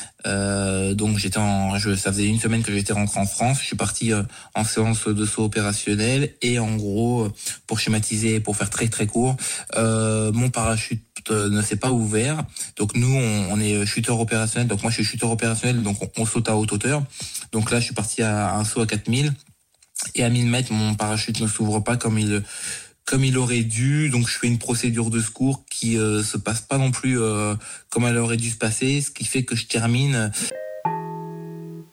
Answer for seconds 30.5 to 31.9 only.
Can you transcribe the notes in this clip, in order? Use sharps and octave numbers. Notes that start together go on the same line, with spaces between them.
C5 D#5
E3 F#4 G#4 A5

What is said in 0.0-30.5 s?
Euh, donc j'étais en, je, ça faisait une semaine que j'étais rentré en France. Je suis parti euh, en séance de saut opérationnel et en gros, euh, pour schématiser, pour faire très très court, euh, mon parachute ne s'est pas ouvert. Donc nous, on, on est chuteur opérationnel. Donc moi, je suis chuteur opérationnel. Donc on, on, saute à haute hauteur. Donc là, je suis parti à un saut à 4000 et à 1000 mètres, mon parachute ne s'ouvre pas comme il comme il aurait dû. Donc je fais une procédure de secours qui euh, se passe pas non plus euh, comme elle aurait dû se passer, ce qui fait que je termine